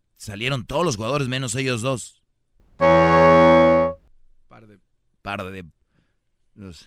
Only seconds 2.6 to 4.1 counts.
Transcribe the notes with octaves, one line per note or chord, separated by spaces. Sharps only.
E2 C#5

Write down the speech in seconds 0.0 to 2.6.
salieron todos los jugadores menos ellos dos.